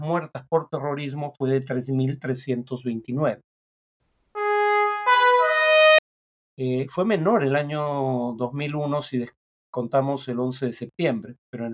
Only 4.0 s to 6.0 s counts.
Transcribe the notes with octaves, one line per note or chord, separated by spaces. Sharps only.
G#4
B4
D#5